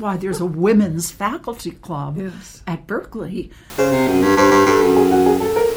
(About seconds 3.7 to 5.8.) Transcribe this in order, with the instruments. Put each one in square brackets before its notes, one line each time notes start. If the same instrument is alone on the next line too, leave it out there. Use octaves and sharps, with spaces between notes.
[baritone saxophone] C#3 [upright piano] C5
[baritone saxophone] C3
F#2
G2
[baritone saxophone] G2 [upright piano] C5
[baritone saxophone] G2
[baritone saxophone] G2 [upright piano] A4
[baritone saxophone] F#2
[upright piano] G#4
F#4
G#4
A4
A#4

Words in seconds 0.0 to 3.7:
why there's a women's faculty club yes. at Berkeley